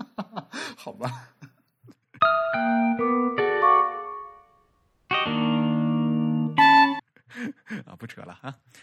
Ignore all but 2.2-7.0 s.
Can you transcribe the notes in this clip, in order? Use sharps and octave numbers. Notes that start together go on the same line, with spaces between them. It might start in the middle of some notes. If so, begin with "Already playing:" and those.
E5 D#6 F6
A#3 G5 F#6
B3 A#4 D6
F#4 G#4 A4 D5 F#5
F5 C#6 D6
F#4 G4 D#5
D#3 A#3 D4
C#4 A5 B5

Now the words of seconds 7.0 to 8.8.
啊，不扯了啊！